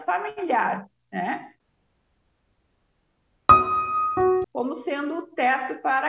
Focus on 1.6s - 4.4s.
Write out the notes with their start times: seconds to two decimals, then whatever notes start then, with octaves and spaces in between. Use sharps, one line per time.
3.49 D#6
4.17 F#4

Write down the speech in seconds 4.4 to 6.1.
como sendo o teto para